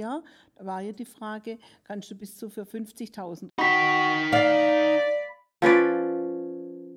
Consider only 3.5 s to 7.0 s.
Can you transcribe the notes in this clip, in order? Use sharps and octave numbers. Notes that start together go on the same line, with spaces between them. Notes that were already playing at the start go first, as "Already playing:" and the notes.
D#4 F#4 G5 B5 B6
D5 F5
F3 C#4 B4 D5